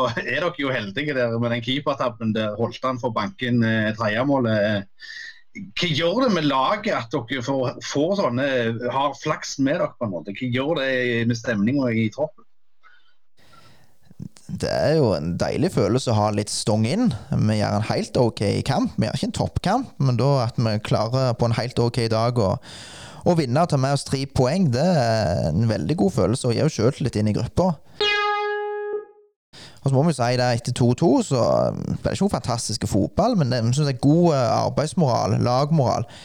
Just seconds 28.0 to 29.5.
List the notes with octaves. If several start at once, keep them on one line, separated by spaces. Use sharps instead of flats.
G#4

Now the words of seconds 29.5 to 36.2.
Og så må vi si det etter 2-2 så ble det ikke noe fantastisk fotball, men det, synes det er god eh, arbeidsmoral, lagmoral.